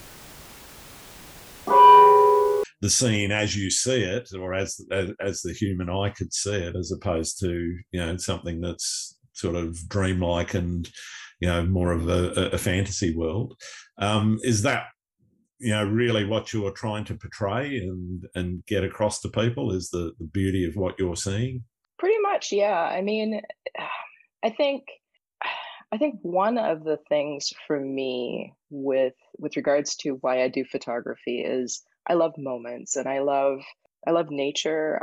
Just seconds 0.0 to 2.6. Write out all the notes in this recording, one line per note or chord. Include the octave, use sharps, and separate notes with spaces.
G4 G#4 B4 C#5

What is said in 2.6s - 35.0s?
the scene as you see it, or as, as, as the human eye could see it, as opposed to you know something that's sort of dreamlike and you know more of a, a fantasy world. Um, is that you know really what you're trying to portray and and get across to people? Is the the beauty of what you're seeing? Pretty much, yeah. I mean, I think I think one of the things for me with with regards to why I do photography is I love moments and I love I love nature.